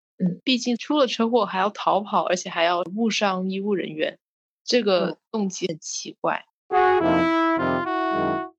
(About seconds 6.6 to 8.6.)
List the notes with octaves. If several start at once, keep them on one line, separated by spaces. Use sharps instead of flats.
F#4 G#4
F2 C3 F3 A#3 D#4 E4
F2 C3 D#3 G3 F4
E4 F#4
F#2 D#3 G#3